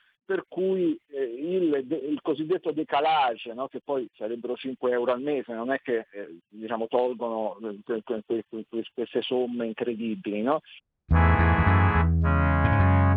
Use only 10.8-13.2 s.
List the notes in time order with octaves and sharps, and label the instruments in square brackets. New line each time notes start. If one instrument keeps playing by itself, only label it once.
[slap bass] E2 [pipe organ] G#2 E3 A3 E4 G#4
[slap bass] E2
E2
F#2
E2
[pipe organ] C#3 G#3 C#4
[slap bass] A2
G#2
F#2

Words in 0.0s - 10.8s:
per cui eh, il, il, cosiddetto decalage, no? che poi sarebbero 5 euro al mese, non è che eh, diciamo, tolgono que, queste somme incredibili, no?